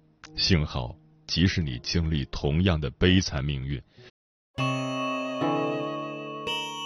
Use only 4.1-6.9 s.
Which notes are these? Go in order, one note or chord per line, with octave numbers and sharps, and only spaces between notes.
C3 C#5 D#5 C#6 E7 F#7
D3 E3 A3
A#4 E7 F#7 G7